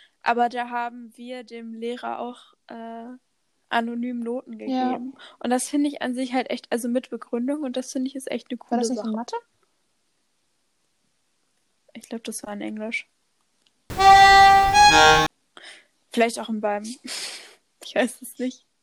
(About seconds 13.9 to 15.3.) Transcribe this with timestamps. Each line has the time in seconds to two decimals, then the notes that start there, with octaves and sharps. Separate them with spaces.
13.99 G4
14.74 G#5
14.91 D#3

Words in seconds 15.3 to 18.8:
Vielleicht auch in beiden. Ich weiß es nicht.